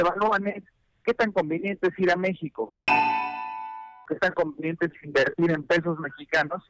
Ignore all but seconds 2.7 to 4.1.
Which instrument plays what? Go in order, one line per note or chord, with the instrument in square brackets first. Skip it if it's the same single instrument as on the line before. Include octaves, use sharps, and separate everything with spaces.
[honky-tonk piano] F#5 A5 B5 D#7 E7